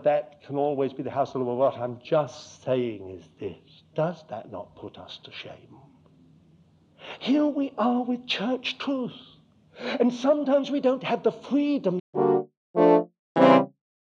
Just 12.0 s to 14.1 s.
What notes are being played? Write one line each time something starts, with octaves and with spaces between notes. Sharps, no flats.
D3 G3 A#3 D4 F#4
F3 A3 D4
C#3 E3 G3 C4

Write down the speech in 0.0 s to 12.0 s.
that can always be the house of the Lord. What I'm just saying is this does that not put us to shame? Here we are with church truth. And sometimes we don't have the freedom